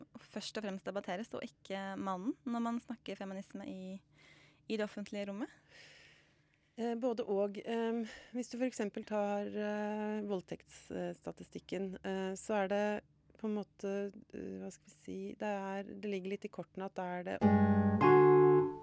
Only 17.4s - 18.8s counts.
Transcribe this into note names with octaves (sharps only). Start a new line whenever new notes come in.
G2 G#3
D3 F#4 G#5 C6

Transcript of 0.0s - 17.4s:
først og fremst debatteres, og ikke mannen, når man snakker feminisme i, i det offentlige rommet? Eh, både og. Hvis du f.eks. tar eh, voldtektsstatistikken, eh, så er det på en måte Hva skal vi si det, er, det ligger litt i kortene at da er det